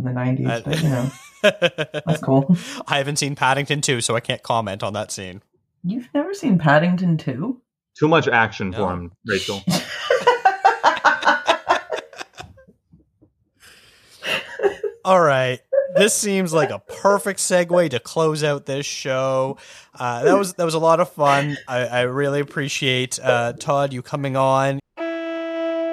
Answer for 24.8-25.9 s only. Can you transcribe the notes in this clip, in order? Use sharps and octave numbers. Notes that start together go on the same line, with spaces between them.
E4